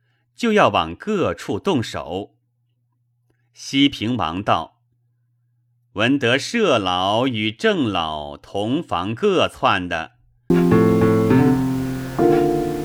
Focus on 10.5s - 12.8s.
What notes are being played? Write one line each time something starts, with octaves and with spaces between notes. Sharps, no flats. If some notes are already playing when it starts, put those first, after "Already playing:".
Already playing: F3 C4 G4
A2
A2
C3
D3
C3
D3 D#3 A#3 F4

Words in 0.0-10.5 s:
就要往各处动手。西平王道：“闻得舍老与郑老同房各窜的，